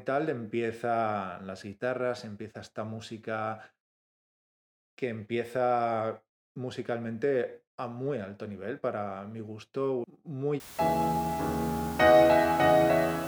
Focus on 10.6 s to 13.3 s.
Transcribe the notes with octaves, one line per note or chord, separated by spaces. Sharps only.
D#2 C#3 E3 E5 G#5
D#2 C#3 E3
E2 C#3 E3 D#5 F#5
E5 G#5
E2 C#3 E3 D#5 F#5
C#5 E5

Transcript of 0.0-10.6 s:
tal, empiezan las guitarras, empieza esta música que empieza musicalmente a muy alto nivel, para mi gusto, muy